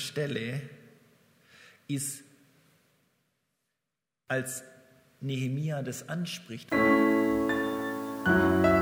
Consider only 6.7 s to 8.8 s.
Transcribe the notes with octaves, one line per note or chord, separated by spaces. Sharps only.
A2 A3 C#4 E4 B6
A6
F#2 F#3 C#4 E4 F#6
E5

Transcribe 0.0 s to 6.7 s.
Stelle ist, als Nehemia das anspricht